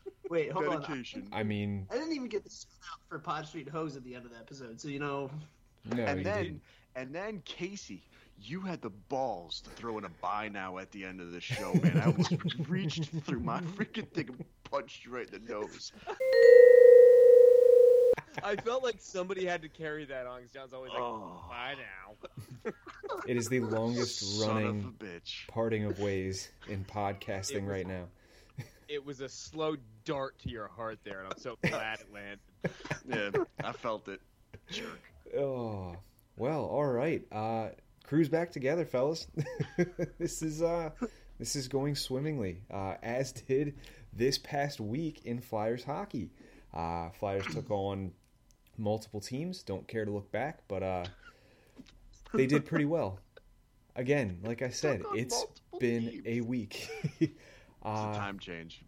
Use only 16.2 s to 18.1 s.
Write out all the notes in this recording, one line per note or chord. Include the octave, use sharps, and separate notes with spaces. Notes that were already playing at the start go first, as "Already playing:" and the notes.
Already playing: C5
A#4
B4